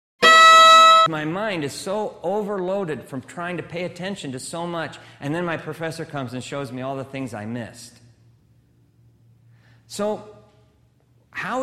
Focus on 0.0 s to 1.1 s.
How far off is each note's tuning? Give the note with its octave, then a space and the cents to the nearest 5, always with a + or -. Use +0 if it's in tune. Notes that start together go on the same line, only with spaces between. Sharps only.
E5 -25 C6 +0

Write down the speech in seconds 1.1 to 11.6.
my mind is so overloaded from trying to pay attention to so much. And then my professor comes and shows me all the things I missed. So, how